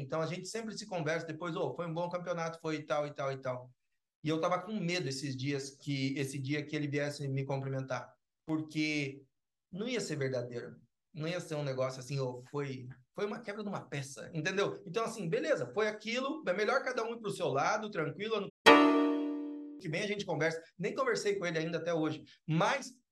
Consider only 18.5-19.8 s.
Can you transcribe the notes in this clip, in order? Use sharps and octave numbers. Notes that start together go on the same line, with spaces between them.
D4 E4 F#4 A#4 D#5 E5